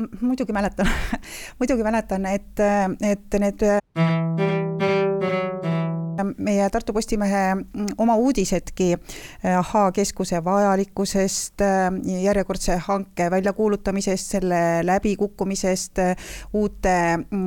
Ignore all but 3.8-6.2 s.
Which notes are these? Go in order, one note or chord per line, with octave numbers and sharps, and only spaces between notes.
E3
G3
G3
F#3
E3